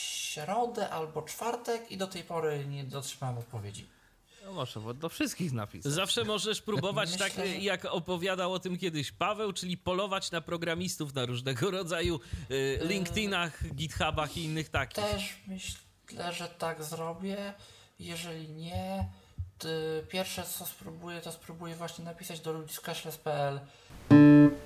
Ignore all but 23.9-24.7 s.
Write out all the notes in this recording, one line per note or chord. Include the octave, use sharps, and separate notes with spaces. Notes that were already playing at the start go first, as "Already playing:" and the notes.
D3